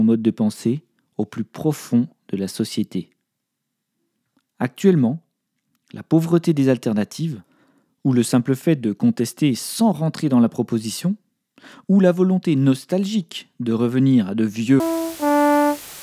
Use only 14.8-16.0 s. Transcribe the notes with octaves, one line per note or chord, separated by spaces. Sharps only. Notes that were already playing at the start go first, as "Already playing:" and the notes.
Already playing: E4
D4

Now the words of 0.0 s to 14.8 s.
mode de pensée au plus profond de la société. Actuellement, la pauvreté des alternatives, ou le simple fait de contester sans rentrer dans la proposition, ou la volonté nostalgique de revenir à de vieux